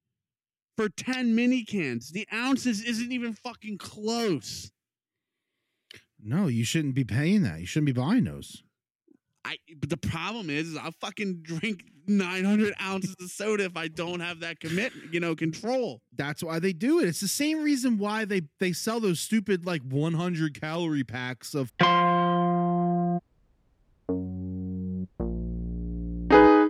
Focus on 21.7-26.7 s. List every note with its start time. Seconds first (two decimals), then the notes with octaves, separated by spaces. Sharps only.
21.81 F3 C6
24.09 F#2
25.20 A#1
26.30 D#4 G#4 B4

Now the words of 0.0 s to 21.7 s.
for ten mini cans? The ounces isn't even fucking close. No, you shouldn't be paying that. You shouldn't be buying those. I but the problem is, is I'll fucking drink nine hundred ounces of soda if I don't have that commit, you know, control. That's why they do it. It's the same reason why they they sell those stupid like 100 calorie packs of